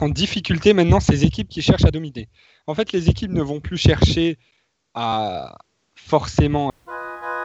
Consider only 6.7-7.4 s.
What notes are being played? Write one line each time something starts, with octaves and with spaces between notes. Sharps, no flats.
F4 B4 D#5 G#5
F4 B4 D#5 G#5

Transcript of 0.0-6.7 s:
en difficulté maintenant ces équipes qui cherchent à dominer. En fait, les équipes ne vont plus chercher à forcément